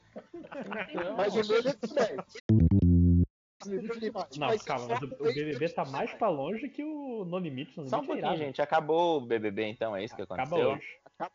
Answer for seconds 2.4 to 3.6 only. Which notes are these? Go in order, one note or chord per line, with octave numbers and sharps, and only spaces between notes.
A2
E2
G2
F2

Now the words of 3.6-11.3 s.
Não, calma, mas o, o BBB tá mais pra longe que o No Limite. No Só um limite é pouquinho, irado. gente. Acabou o BBB, então? É isso que aconteceu? hoje.